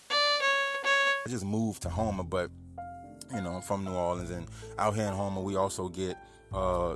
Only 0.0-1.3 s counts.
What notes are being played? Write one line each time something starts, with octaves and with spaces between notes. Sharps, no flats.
D5
C#5
C#5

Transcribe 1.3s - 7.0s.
just moved to Homer, but you know, I'm from New Orleans and out here in Homer we also get uh